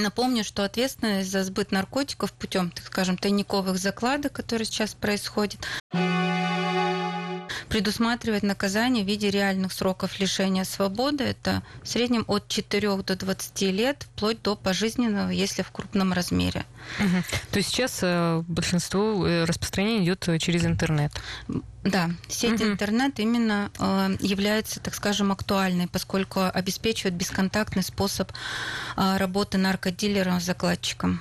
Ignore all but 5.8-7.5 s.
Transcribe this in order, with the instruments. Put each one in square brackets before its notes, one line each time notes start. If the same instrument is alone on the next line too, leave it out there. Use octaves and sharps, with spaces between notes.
[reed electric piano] F3 [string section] F#4 G#4 D5